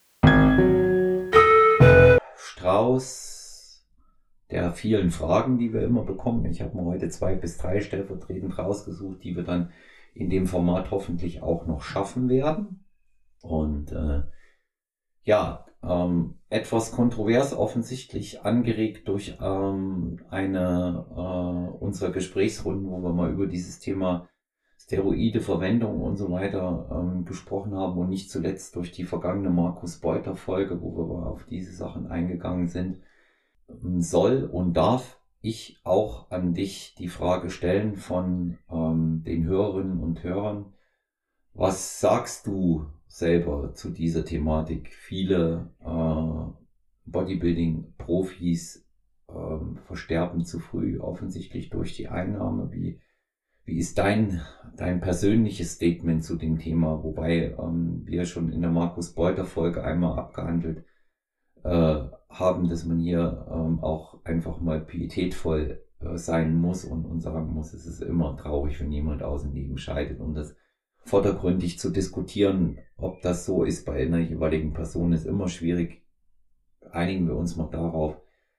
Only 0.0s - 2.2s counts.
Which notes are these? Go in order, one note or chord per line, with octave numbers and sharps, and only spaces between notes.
G#1 G#6
F#3
A4 D#6 A#6
F1 B4